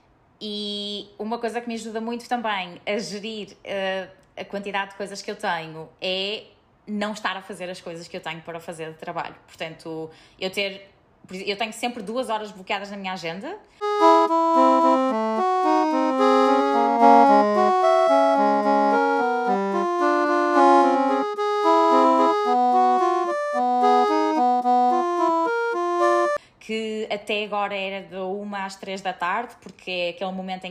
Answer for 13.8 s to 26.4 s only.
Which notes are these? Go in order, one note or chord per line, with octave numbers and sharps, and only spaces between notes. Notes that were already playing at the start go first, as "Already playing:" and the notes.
Already playing: G#4
E4
E4
C4
C4
A3
F#4
D#4
C4
G#4
C#4
A#3
C#4
G#3
F#4
E5
C#4
G#3
C#4
A#4
B3
G3
F4
D4
F4
C#4
C4
G#4
G#4
E4
C4
G#4
B3
F#4
F4
D5
B3
G#4
D#4
B3
B3
F4
E4
A#4
F4
D5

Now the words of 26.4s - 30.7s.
que até agora era de uma às três da tarde, porque é aquele momento em